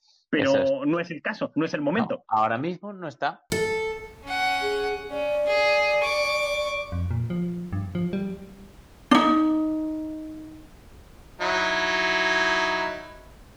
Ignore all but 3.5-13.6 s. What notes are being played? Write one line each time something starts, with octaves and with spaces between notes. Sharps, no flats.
A4
C#4 F#5
G#4
C#4 D5
G#4
C#6 D6
F2
A#2
F3
G2
F3
G3
D4 D#4
F#3 D#4 E4